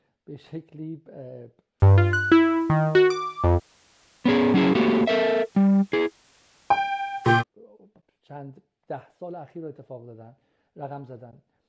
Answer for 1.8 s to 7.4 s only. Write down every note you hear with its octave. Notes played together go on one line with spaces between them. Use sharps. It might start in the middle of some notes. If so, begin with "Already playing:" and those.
G2
F4
F#6
E4
D#3
F#4
D6
F2
B3 C#4 G#4
F#3 C#4 E4 G#4
A3 A#3 F#4 G4
A4 A#4 E5
G3
E4 G#4
G5
A#2 G5